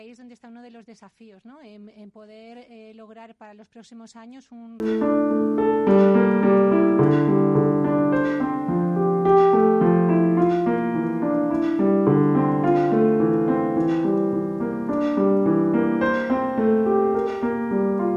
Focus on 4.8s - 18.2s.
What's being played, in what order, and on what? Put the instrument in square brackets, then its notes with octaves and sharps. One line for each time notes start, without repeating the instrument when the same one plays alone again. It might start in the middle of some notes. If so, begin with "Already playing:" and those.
Already playing: [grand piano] A3 E4
D4
A3
A4
G3
A#3
G3
E4
D3
G3
D3
D4
C5
C4
F3
G4
G4
A3
F3
E4
F4
A#3
E3
D4
E4
G3
D3
C4
F4
A3
E3
C4
E3
G3
E3
A#3
D4
G3
E3
A#3
C5
C4
A3
G4
A#4
A#3
G3
F4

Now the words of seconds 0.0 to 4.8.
ahí es donde está uno de los desafíos, ¿no? En, poder eh, lograr para los próximos años un